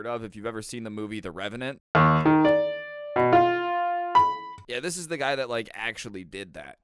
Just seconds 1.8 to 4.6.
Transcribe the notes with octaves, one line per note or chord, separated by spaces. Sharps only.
D#2
D#3
D5
B2
F4
B5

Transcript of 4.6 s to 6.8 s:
Yeah, this is the guy that, like, actually did that.